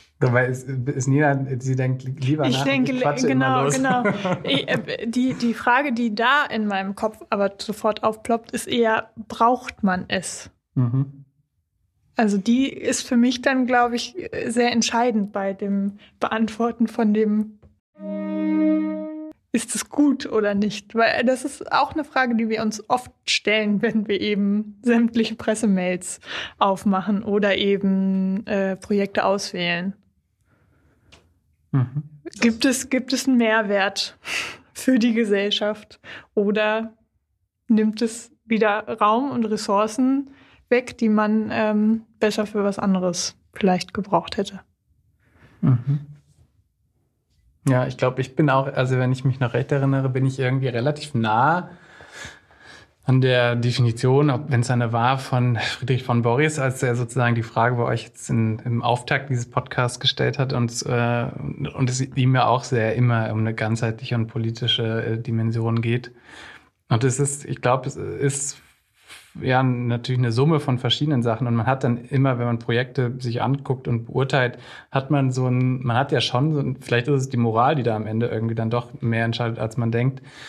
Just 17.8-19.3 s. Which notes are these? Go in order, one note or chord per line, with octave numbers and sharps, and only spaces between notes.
G3 D#4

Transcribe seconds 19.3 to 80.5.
ist es gut oder nicht? Weil das ist auch eine Frage, die wir uns oft stellen, wenn wir eben sämtliche Pressemails aufmachen oder eben äh, Projekte auswählen. Mhm. Gibt es, gibt es einen Mehrwert für die Gesellschaft oder nimmt es wieder Raum und Ressourcen weg, die man ähm, besser für was anderes vielleicht gebraucht hätte? Mhm. Ja, ich glaube, ich bin auch, also wenn ich mich noch recht erinnere, bin ich irgendwie relativ nah an der Definition, wenn es eine war, von Friedrich von Boris, als er sozusagen die Frage bei euch jetzt in, im Auftakt dieses Podcasts gestellt hat und, äh, und es ihm ja auch sehr immer um eine ganzheitliche und politische äh, Dimension geht. Und es ist, ich glaube, es ist ja natürlich eine Summe von verschiedenen Sachen und man hat dann immer, wenn man Projekte sich anguckt und beurteilt, hat man so ein, man hat ja schon so ein, vielleicht ist es die Moral, die da am Ende irgendwie dann doch mehr entscheidet, als man denkt.